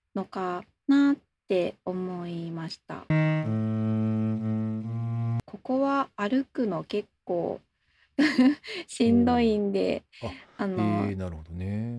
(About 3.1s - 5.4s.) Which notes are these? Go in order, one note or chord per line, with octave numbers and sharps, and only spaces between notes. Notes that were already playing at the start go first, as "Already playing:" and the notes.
Already playing: D#3
A2
A2
A#2